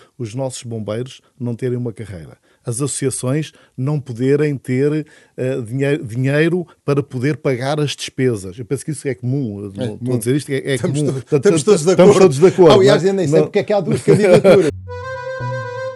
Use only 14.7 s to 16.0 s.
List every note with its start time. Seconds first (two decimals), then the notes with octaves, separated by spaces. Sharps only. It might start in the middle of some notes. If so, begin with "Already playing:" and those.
Already playing: F#2
14.89 B4
15.02 B2 C5
15.14 B4
15.22 C3 C5
15.38 B2 B4
15.51 C5
15.60 A2 B4
15.76 C5